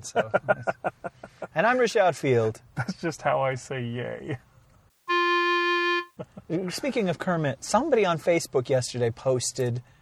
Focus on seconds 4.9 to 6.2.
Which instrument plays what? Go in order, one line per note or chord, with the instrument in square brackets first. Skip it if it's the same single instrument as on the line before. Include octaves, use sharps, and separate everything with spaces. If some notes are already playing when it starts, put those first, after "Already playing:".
[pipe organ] F4